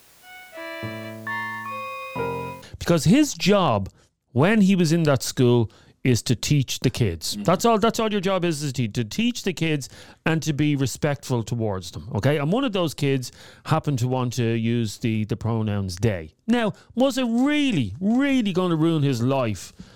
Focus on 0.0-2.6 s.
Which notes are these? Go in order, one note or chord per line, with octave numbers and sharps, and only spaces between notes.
F#5
E4 D5
A2
A#5 C6 C#6 A6
C5 C#6 D#6
F1 A#4 B5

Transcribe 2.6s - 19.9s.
Because his job when he was in that school is to teach the kids. Mm-hmm. That's all. That's all your job is, is to, to teach the kids and to be respectful towards them. Okay. And one of those kids happened to want to use the the pronouns they. Now, was it really, really going to ruin his life?